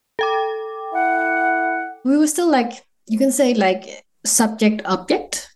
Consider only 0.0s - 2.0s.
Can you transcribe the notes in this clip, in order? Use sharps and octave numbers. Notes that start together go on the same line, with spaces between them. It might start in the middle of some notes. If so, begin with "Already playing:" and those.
A4 G5 D6
E4 F#5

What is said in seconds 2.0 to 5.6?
we were still like you can say like subject object